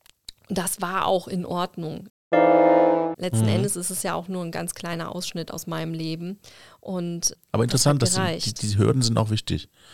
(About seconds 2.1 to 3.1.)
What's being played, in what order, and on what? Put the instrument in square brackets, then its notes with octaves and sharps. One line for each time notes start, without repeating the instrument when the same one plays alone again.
[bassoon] F2 [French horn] E3 [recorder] D#4 [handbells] D5 F5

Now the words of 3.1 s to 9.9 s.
Letzten mhm. Endes ist es ja auch nur ein ganz kleiner Ausschnitt aus meinem Leben. Und aber interessant, dass die, die, Hürden sind auch wichtig.